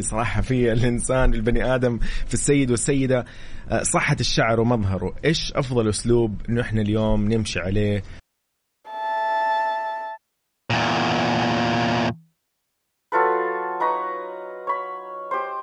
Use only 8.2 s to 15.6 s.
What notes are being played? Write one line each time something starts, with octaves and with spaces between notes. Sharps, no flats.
E5 A5
E2 A#2
F#3 F4 A4 B4
D#4 B4 C#5 A#5
C#5 B5
G4 C5